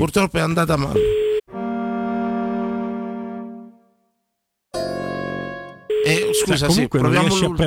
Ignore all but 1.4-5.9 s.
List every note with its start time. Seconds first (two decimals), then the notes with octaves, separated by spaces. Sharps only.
1.51 G3 A#3
4.74 F#1 F4 C5 C#5 D#5 E5